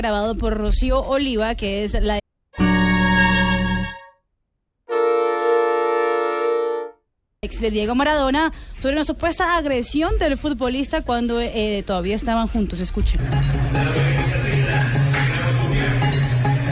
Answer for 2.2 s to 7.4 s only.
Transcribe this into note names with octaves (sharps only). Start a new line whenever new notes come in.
D#1 F#3 D4 C#5 A#5 G#6
D4 F4 A4 A#4